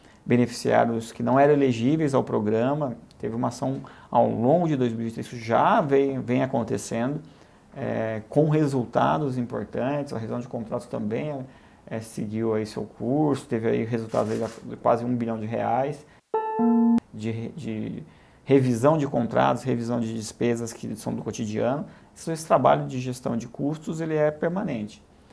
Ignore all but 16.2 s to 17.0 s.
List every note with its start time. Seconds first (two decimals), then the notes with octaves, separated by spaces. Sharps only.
16.34 A4 A5
16.59 A#3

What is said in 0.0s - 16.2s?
beneficiários que não eram elegíveis ao programa, teve uma ação ao longo de 2023, isso já vem, vem acontecendo, é, com resultados importantes, a revisão de contratos também é, seguiu aí seu curso, teve aí resultados aí de quase um bilhão de reais